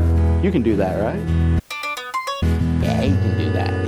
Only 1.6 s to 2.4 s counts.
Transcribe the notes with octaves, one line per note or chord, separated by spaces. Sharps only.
D4
D4
B3
C6
C#5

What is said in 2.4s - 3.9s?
Yeah, he can do that.